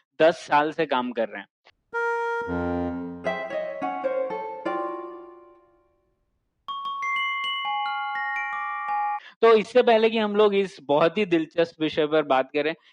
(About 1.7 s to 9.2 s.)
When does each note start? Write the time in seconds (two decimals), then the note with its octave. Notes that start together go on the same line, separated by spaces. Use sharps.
1.94 A#4
2.47 F2
3.24 G#4 C5 E5 G5
3.50 C#5 D#5
3.82 C#4 F#5
4.03 A#4 C5 C#5
4.30 A4
4.65 F4 F#4 D5 G5
6.68 C#6
6.85 C#6
7.03 C7
7.16 F#7
7.44 F#7
7.65 G#5
7.86 F6
8.15 A#6
8.36 D7
8.53 D6
8.88 G#5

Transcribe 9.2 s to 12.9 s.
तो इससे पहले कि हम लोग इस बहुत ही दिलचस्प विषय पर बात करें